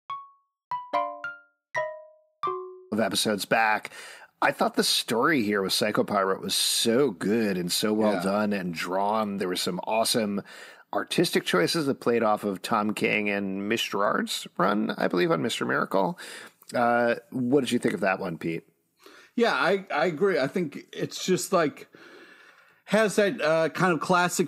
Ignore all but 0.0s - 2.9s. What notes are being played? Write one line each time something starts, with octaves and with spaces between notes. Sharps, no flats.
C#6
B5
D4 D5 F5 B5 C6 D7
F6
D#5 E5 B5 A#6 B6
F#4 C6 D6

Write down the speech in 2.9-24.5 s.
of episodes back. I thought the story here with Psycho Pirate was so good and so well Yeah. done and drawn. There were some awesome artistic choices that played off of Tom King and Mitch Gerads' run, I believe, on Mr. Miracle. Uh, what did you think of that one, Pete? Yeah, I, I agree. I think it's just like has that uh, kind of classic